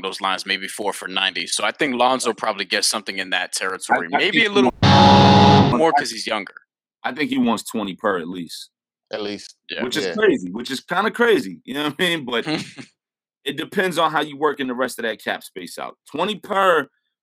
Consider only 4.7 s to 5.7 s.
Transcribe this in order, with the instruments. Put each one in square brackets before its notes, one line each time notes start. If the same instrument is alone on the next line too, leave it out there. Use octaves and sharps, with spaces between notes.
[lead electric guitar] G2 C#3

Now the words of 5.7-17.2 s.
wants, more because he's younger. I think he wants 20 per at least. At least, yeah. which is yeah. crazy. Which is kind of crazy. You know what I mean? But it depends on how you work in the rest of that cap space out. 20 per,